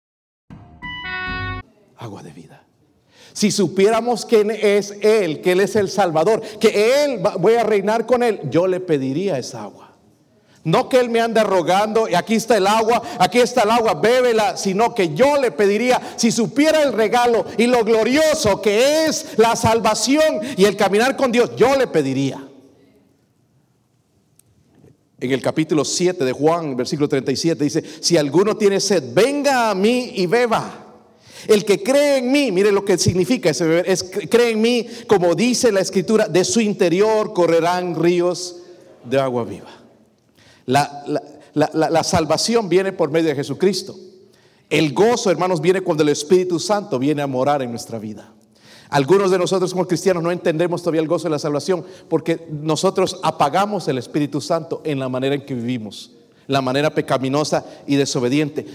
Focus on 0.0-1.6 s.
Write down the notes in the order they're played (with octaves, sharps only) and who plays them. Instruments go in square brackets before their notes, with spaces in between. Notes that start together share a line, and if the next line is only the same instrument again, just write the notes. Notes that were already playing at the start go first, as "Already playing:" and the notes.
[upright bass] D#2
[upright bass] D4 [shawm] B5
[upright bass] G2 [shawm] F#4
[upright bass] G1 F2